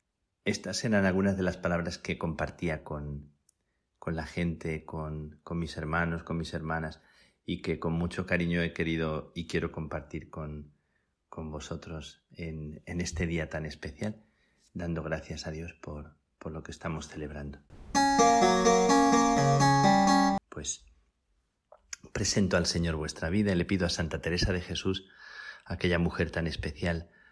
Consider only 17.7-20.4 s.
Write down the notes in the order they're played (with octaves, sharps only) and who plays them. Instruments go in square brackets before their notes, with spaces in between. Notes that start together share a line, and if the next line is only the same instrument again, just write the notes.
[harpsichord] C#4
A#3
F#3
A#3
C#4
A#3
C#3
C#4
G3
C#4